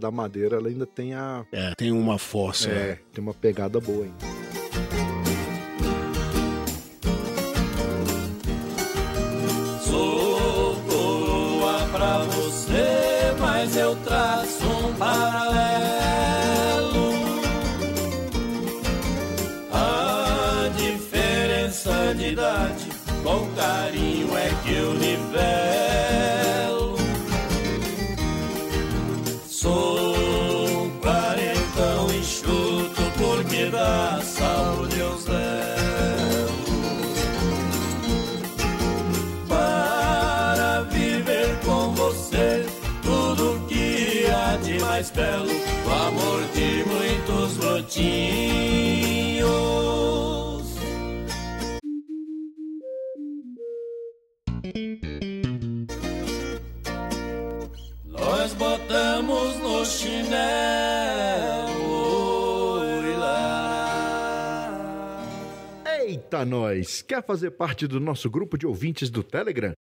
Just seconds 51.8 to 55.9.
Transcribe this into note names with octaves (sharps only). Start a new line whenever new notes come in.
D4
D#4
D#4
D#4
C5
D4
B3
A#4
A#1
F#3
A3
D2
G3
B2
A#2